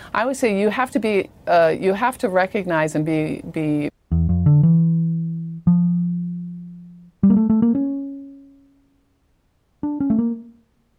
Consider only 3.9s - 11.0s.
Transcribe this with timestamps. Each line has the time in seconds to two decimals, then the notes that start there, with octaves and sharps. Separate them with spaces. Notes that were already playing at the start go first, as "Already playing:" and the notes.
4.12 E2
4.29 F2
4.46 D3
4.63 E3
5.67 F3
7.23 G3
7.30 A#3
7.37 A3
7.50 A3
7.62 A#3
7.75 C#4
9.83 D4
10.00 C#4
10.10 A3
10.19 A#3